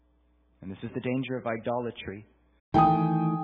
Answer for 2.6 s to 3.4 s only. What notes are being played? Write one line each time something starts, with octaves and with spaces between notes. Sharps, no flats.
D#3 E3 A3 G5 G#5 D#6